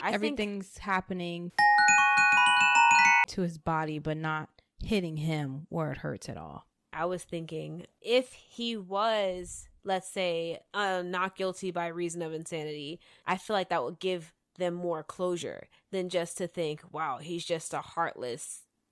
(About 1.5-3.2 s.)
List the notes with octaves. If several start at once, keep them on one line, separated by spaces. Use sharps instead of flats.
G#5 A#6
F#6
D#7
C#6
F#6 D#7
D#7
B5
F#7
F#6 E7
A#5 E7
D#7
F#6 B6
C#7